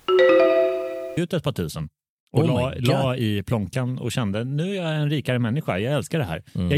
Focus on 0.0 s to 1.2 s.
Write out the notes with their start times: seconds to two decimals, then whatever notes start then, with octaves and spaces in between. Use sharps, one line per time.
0.08 F#4
0.19 C5
0.29 E4
0.40 E5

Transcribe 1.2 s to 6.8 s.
ut ett par tusen och Oh la, la i plånkan och kände, nu är jag en rikare människa, jag älskar det här. Jag